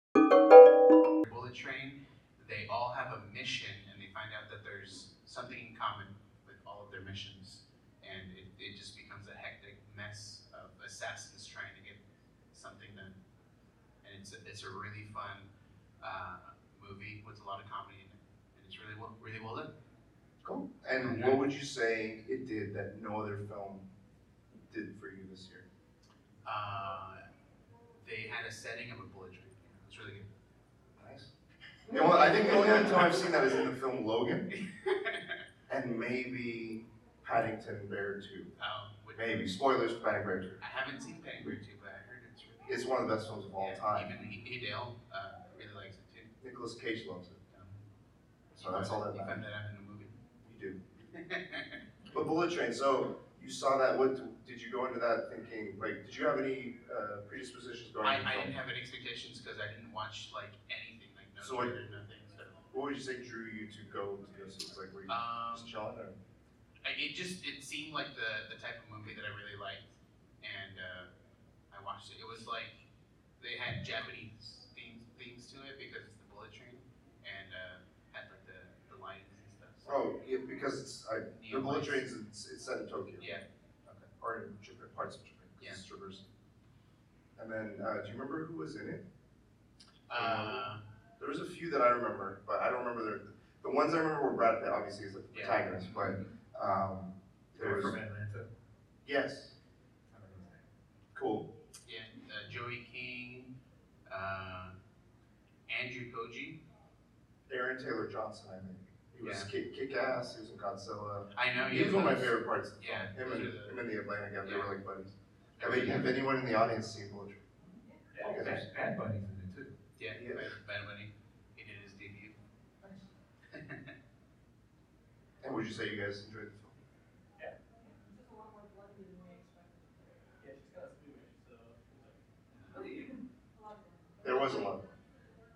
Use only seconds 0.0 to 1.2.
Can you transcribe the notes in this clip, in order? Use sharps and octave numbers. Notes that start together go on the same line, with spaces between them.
C#4 D#4 A4 D6
A#4 C#5 F#5 C#6
A4 B4 D5 D#5 G5 B5
D5
D#4 B5
A#5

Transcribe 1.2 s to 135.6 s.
a bullet train. They all have a mission, and they find out that there's something in common with all of their missions, and it, it just becomes a hectic mess of assassins trying to get something done. And it's a, it's a really fun uh, movie with a lot of comedy in it, and it's really well, really well done. Cool. And what would you say it did that no other film did for you this year? Uh, they had a setting of a bullet train. It's really good. Nice. Know what? I think the only other time I've seen that is in the film Logan, and maybe Paddington Bear 2. um, Maybe. Spoilers for Paddington Bear 2. I haven't seen Paddington Bear 2, but I heard it's really It's one of the best films of all yeah, time. Even he- Hideo uh, really likes it too. Nicolas Cage loves it. Um, So that's all that You matters. that out in the movie. You do. But Bullet Train, so you saw that, what, did you go into that thinking, like, did you have any uh, predispositions going I, into I film? didn't have any expectations because I didn't watch like anything, like no So trailer, nothing. So, What would you say drew you to go to go see, it? like, were you um, just chilling or? I, it just it seemed like the the type of movie that I really liked, and uh, I watched it. It was like they had Japanese themes themes to it because it's the bullet train, and uh, had like the the lions and stuff. So, Oh, yeah, because it's, I, the Neon Bullet lights. Train's, it's, it's set in Tokyo. Yeah. Okay, or in Japan, parts of Japan, 'cause Yeah. it's traversing. And then, uh, do you remember who was in it? Uh, There was a few that I remember, but I don't remember the, the ones I remember were Brad Pitt, obviously, is the Yeah. protagonist, but, um, there Guy from was, Atlanta. yes, I don't know his name. cool. yeah, uh, Joey King, uh, Andrew Koji. Aaron Taylor Johnson, I think. He was Yeah. kick, kick ass, he was in Godzilla. I know He was one of my favorite parts. of the film. Yeah, Him and, the- him and the Atlanta guy, they were like buddies. Have, any- have anyone in the audience seen Bullet Train? Yeah, Okay. Bad, Bad Bunny's in it too. Yeah, Yes. Bad, Bad Bunny. He did his debut. Nice. And would you say you guys enjoyed the film? Just a lot more bloody than we expected. Yeah, she's a squeamish, so. A. There was a lot.